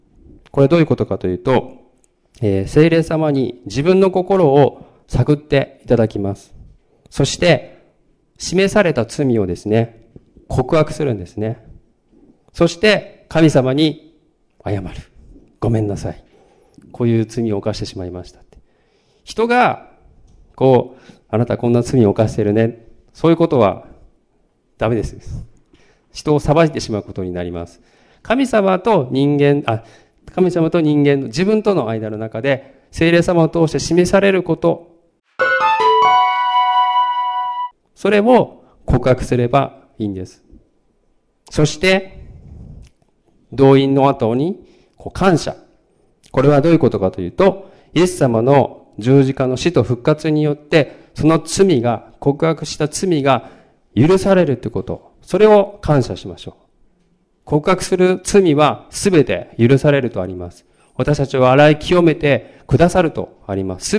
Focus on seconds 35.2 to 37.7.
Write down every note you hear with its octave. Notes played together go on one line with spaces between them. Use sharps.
C5 C#6 E6 F#6
A5 D#6
A4 B5
F#5 C#6